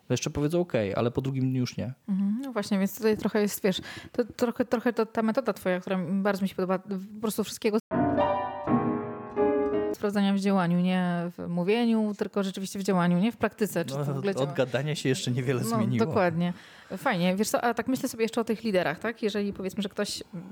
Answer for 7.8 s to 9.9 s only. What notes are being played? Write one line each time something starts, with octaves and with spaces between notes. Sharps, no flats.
F#2 B2 D3 F4
D5 F#5 G5 A#5 B5
G#2 B2 D#3 A#3
G#3 C#4 D4 G#4
G#3 D#4